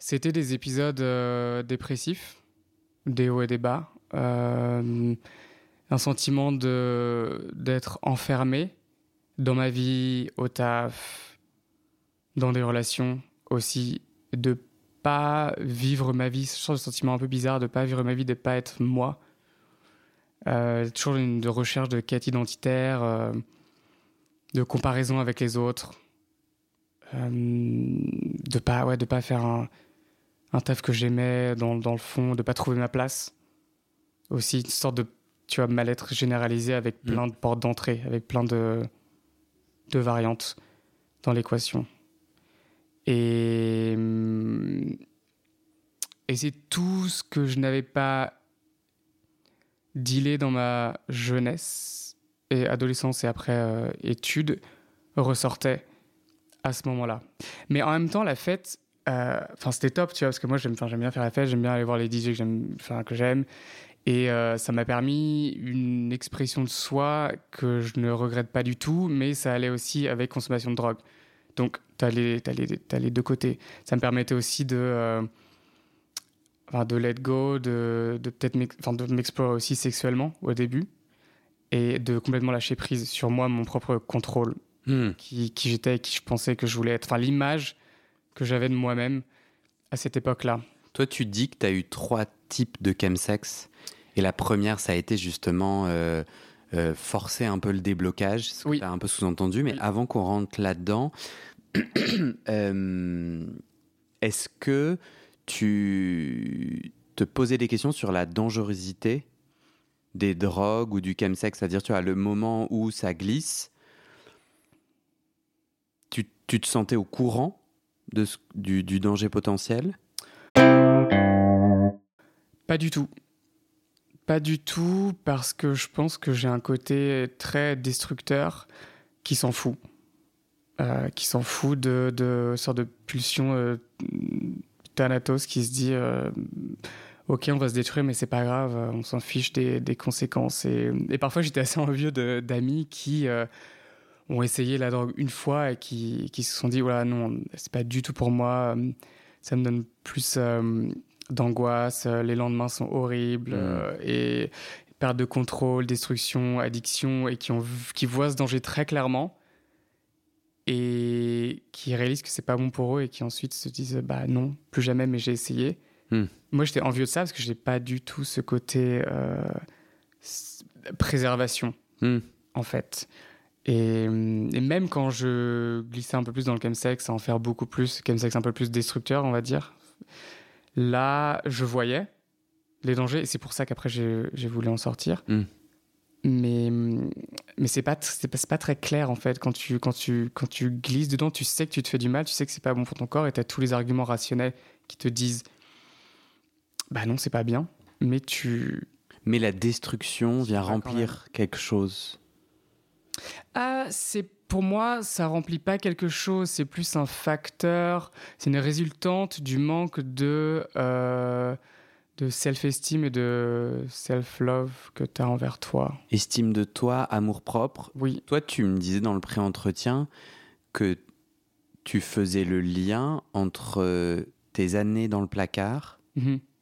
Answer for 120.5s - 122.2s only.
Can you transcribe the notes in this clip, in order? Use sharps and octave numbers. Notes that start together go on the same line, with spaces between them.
C3 C4 E4
G2